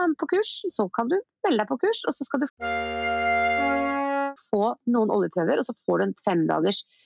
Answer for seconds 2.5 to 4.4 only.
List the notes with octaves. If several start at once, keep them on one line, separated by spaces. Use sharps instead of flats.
D#2 A#4 F5
C#4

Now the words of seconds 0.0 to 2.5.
være med på kurs, så kan du melde deg på kurs, og så skal du